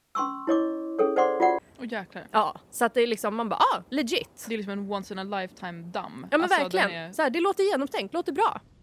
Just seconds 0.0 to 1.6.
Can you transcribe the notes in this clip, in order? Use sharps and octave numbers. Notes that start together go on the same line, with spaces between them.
C#4 C6 C#6 E6
E4 C#5 D#5 D6
C#4 G#4 A4 C#5
C5 D5 F#5 C6 D6
F4 F#4 D5 F#5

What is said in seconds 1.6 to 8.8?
Och jäklar. Ja, så att det är liksom, man bara ah, legit. Det är liksom en once in a lifetime damm. Ja men Alltså, verkligen. är- Så här, det låter genomtänkt, låter bra.